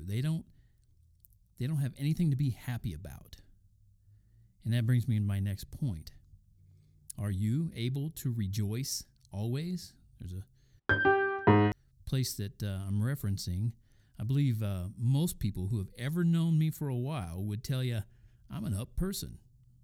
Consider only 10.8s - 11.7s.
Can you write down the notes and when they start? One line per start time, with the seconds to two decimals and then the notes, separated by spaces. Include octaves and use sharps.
10.89 G6
11.05 G4
11.47 G#2